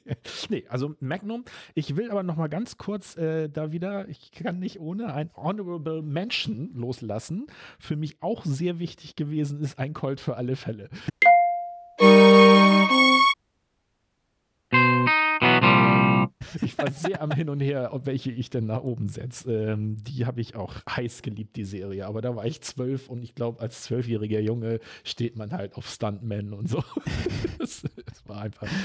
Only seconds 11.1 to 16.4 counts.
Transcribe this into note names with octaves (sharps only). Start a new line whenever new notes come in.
F5 C7
G3 D#4 A#4 C#6
C4 C#6
B2 C5
D#4
B2 E3 F#3 B3
C2 A#2 F3 G3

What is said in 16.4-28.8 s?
Ich war sehr am Hin und Her, ob welche ich denn nach oben setze. Ähm, die habe ich auch heiß geliebt, die Serie. Aber da war ich zwölf und ich glaube, als zwölfjähriger Junge steht man halt auf Stuntmen und so. das, das, war einfach,